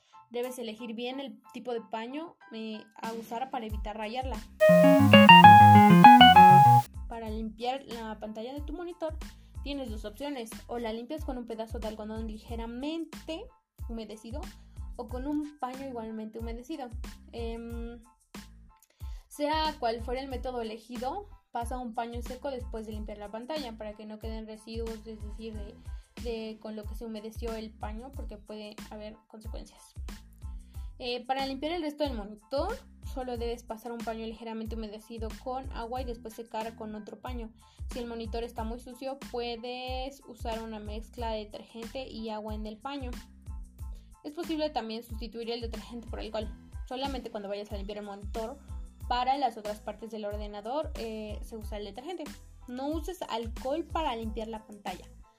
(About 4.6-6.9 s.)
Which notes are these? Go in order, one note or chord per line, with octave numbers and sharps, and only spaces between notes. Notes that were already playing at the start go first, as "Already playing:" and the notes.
Already playing: D#5
F3
C#4
G#2
G#3 C#5
F3 A#5
G#2 G#5
G#2
G#3
F3
B3 G#5
F2 F#5
F#3 G#5
C#3
B2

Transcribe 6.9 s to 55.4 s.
Para limpiar la pantalla de tu monitor, tienes dos opciones. O la limpias con un pedazo de algodón ligeramente humedecido o con un paño igualmente humedecido. Em, sea cual fuera el método elegido, pasa un paño seco después de limpiar la pantalla para que no queden residuos, es decir, de, con lo que se humedeció el paño, porque puede haber consecuencias. Eh, para limpiar el resto del monitor, solo debes pasar un paño ligeramente humedecido con agua y después secar con otro paño. Si el monitor está muy sucio, puedes usar una mezcla de detergente y agua en el paño. Es posible también sustituir el detergente por alcohol. Solamente cuando vayas a limpiar el monitor, para las otras partes del ordenador eh, se usa el detergente. No uses alcohol para limpiar la pantalla,